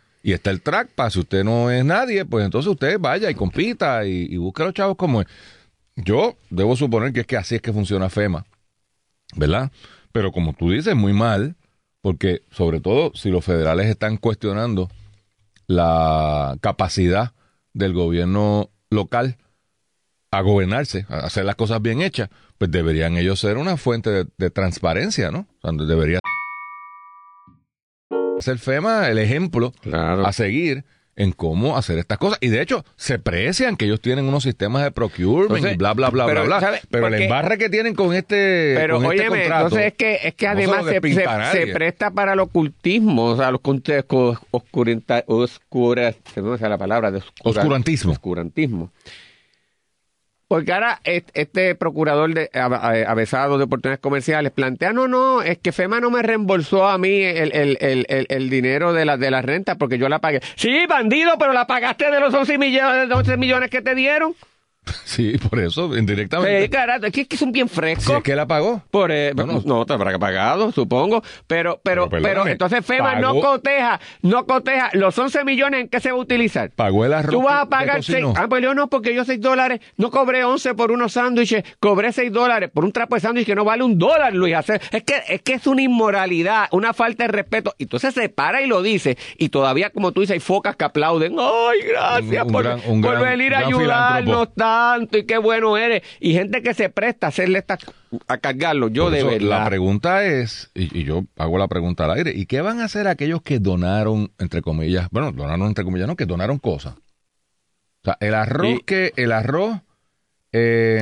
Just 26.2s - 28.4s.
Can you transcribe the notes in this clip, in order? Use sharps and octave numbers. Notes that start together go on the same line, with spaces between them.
B5 D6 A#6 C#7
C#4 F#4 A4 A#4 D5